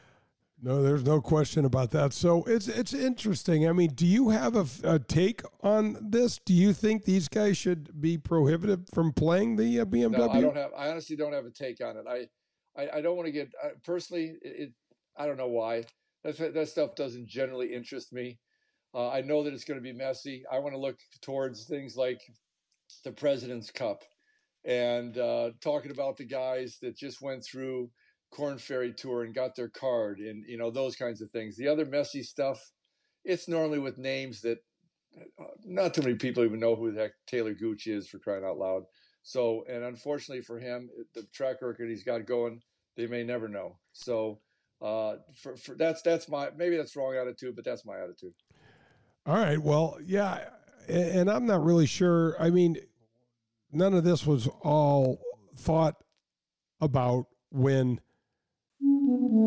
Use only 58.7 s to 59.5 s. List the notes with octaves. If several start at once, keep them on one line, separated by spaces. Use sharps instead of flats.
C#4
B3
B3
A3